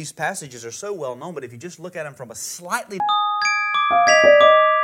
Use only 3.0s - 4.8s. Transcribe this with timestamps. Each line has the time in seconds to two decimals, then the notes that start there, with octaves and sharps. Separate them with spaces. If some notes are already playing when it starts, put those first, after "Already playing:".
Already playing: G#5
3.09 D#6
3.42 G#6 D7
3.74 D6
3.91 F5
4.07 D#5 G#6 B6 F7
4.24 D5
4.40 D#5 D6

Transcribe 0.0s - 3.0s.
these passages are so well known, but if you just look at them from a slightly